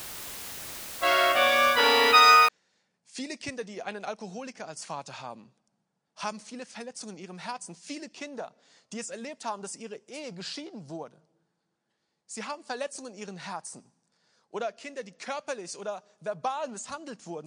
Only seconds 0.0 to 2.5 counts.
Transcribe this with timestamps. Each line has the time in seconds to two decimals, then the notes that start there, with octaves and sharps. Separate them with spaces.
1.02 D#4 F#4 C#5 E5 F5
1.35 B3 C#5 D5 F#5 D6
1.76 A#3 B3 C#4 A4 A#4 B5
2.13 A#4 E5 F#5 D#6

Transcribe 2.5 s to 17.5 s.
Viele Kinder, die einen Alkoholiker als Vater haben, haben viele Verletzungen in ihrem Herzen. Viele Kinder, die es erlebt haben, dass ihre Ehe geschieden wurde. Sie haben Verletzungen in ihren Herzen. Oder Kinder, die körperlich oder verbal misshandelt wurden.